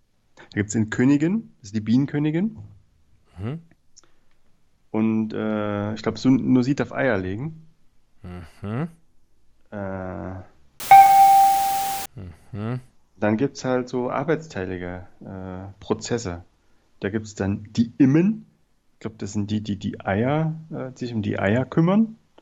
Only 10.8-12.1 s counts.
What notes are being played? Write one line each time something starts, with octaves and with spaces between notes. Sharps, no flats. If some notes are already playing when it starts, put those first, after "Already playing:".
G5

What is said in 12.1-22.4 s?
Mhm. dann gibt es halt so arbeitsteilige äh, Prozesse. Da gibt es dann die Immen. Ich glaube, das sind die, die die Eier, äh, sich um die Eier kümmern.